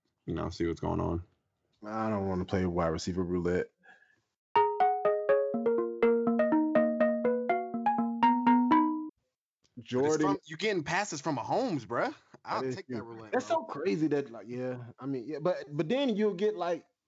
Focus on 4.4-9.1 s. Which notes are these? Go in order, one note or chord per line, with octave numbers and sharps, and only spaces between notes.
G#4 A#5
G#4 F#5
G#4 D#5
G#4 C#5
A#3
A#4
F4
A#3 A#4
A#3
D#5
D#4
A#3 D#5
A#3 D#5
A#3 B4
F#4 F5
A#3
G#5
A#3
B3 A#5
B3 A#5
D#4 B5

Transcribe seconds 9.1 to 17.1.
Jordan, you getting passes from a Mahomes, bruh. I'll That take that roulette. that's bro. so crazy that like yeah, I mean yeah, but but then you'll get like